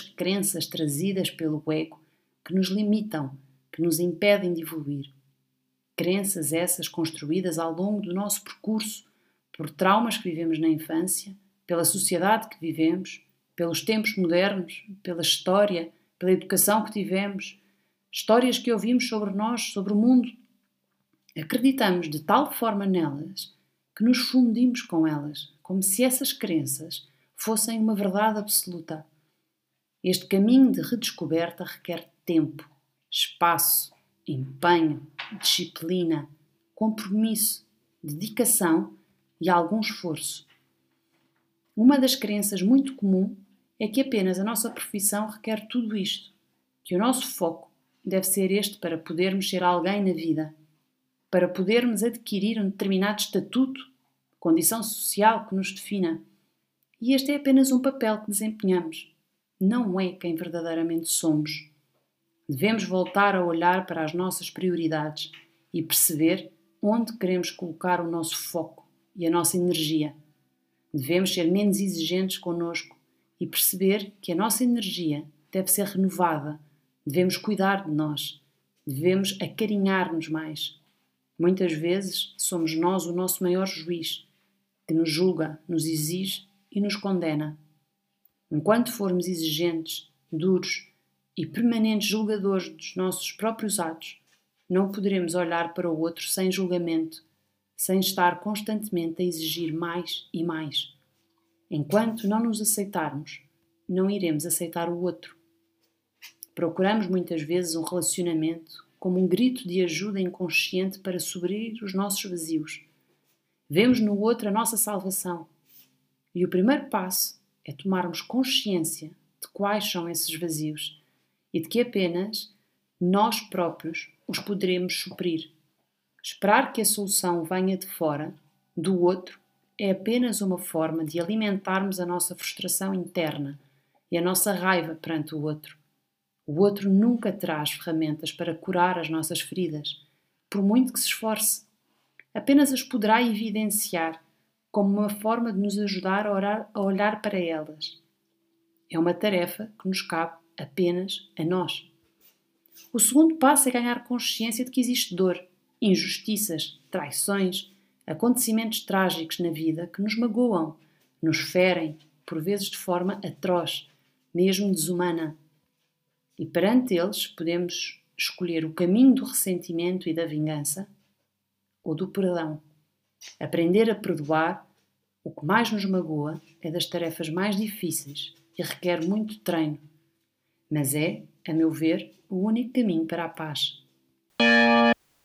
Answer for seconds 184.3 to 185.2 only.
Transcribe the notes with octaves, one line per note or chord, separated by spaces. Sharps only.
A#3 D5 G#5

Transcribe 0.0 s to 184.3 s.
crenças trazidas pelo ego que nos limitam, que nos impedem de evoluir. Crenças essas construídas ao longo do nosso percurso por traumas que vivemos na infância, pela sociedade que vivemos, pelos tempos modernos, pela história, pela educação que tivemos, histórias que ouvimos sobre nós, sobre o mundo. Acreditamos de tal forma nelas que nos fundimos com elas, como se essas crenças fossem uma verdade absoluta. Este caminho de redescoberta requer tempo, espaço, empenho, disciplina. compromisso, dedicação e algum esforço. Uma das crenças muito comum é que apenas a nossa profissão requer tudo isto, que o nosso foco deve ser este para podermos ser alguém na vida, para podermos adquirir um determinado estatuto, condição social que nos defina. E este é apenas um papel que desempenhamos, não é quem verdadeiramente somos. Devemos voltar a olhar para as nossas prioridades e perceber onde queremos colocar o nosso foco e a nossa energia. Devemos ser menos exigentes conosco e perceber que a nossa energia deve ser renovada. Devemos cuidar de nós. Devemos acarinhar-nos mais. Muitas vezes somos nós o nosso maior juiz, que nos julga, nos exige e nos condena. Enquanto formos exigentes, duros e permanentes julgadores dos nossos próprios atos, não poderemos olhar para o outro sem julgamento, sem estar constantemente a exigir mais e mais. Enquanto não nos aceitarmos, não iremos aceitar o outro. Procuramos muitas vezes um relacionamento como um grito de ajuda inconsciente para suprir os nossos vazios. Vemos no outro a nossa salvação. E o primeiro passo é tomarmos consciência de quais são esses vazios e de que apenas nós próprios os poderemos suprir. Esperar que a solução venha de fora, do outro, é apenas uma forma de alimentarmos a nossa frustração interna e a nossa raiva perante o outro. O outro nunca traz ferramentas para curar as nossas feridas, por muito que se esforce. Apenas as poderá evidenciar como uma forma de nos ajudar a, orar, a olhar para elas. É uma tarefa que nos cabe apenas a nós. O segundo passo é ganhar consciência de que existe dor, injustiças, traições, acontecimentos trágicos na vida que nos magoam, nos ferem, por vezes de forma atroz, mesmo desumana. E perante eles podemos escolher o caminho do ressentimento e da vingança ou do perdão. Aprender a perdoar o que mais nos magoa é das tarefas mais difíceis e requer muito treino, mas é, a meu ver, o único caminho para a paz.